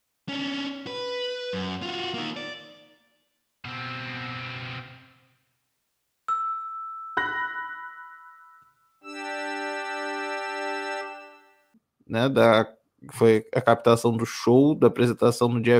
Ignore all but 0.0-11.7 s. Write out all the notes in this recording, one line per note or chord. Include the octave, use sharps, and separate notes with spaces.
C#4 D4
B4
F#2
F4 F#4
A#3 D#4
D5
B2 C4
E6
B5 F#6 A#6
D4 G4 E6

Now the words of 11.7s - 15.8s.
né, da foi a captação do show, da apresentação no dia